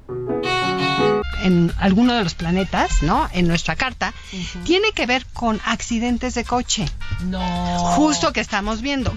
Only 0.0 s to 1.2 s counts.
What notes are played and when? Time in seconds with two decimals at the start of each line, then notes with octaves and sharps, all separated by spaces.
0.09 B2
0.26 B3 E4 G#4
0.44 B2 F#4
0.62 F#3 C#4
0.79 C#3 F#4
0.98 G#3 B3 G#4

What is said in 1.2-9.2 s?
en alguno de los planetas, ¿no? En nuestra carta, tiene que ver con accidentes de coche. No. Justo que estamos viendo.